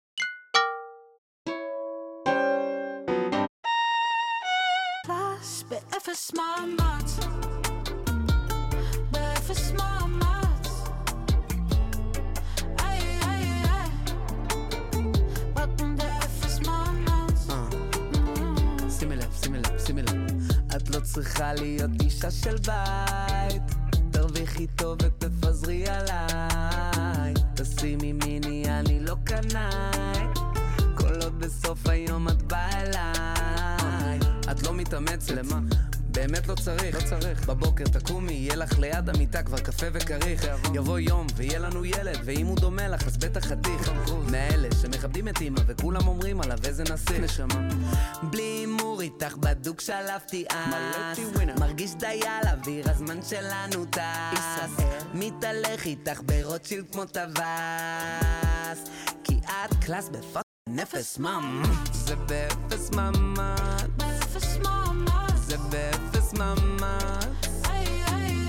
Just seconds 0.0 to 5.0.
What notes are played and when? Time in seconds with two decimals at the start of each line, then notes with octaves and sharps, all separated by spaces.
0.18 F#6 C7 F#7
0.54 A#4 G5 D6 F6 A#6
1.47 E4 C#5
2.26 G3 C#4 C5 G5
3.08 F3 F#3 B3
3.32 G2 C4 D4 G4 D#5
3.65 A#5
4.45 F#5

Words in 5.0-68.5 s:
קלאס באפס מאמץ. באפס מאמץ. את לא צריכה להיות אישה של בית. תרוויחי טוב ותפזרי עליי. תשימי מיני, אני לא קנאי. כל עוד בסוף היום את באה אליי. את לא מתאמצת. למה? באמת לא צריך, לא צריך. בבוקר תקומי, יהיה לך ליד המיטה כבר קפה וכריך. יבוא יום ויהיה לנו ילד, ואם הוא דומה לך אז בטח חתיך. מאלה שמכבדים את אמא וכולם אומרים עליו איזה נסיך. נשמה. בלי הימור איתך בדוק שלפתי אס. מרגיש דייל אוויר, הזמן שלנו טס. מתהלך איתך ברוטשילד כמו טווס. כי את קלאס בפאק נפס ממ. זה באפס ממש. באפס מאמץ. זה באפס ממש. איי, איי,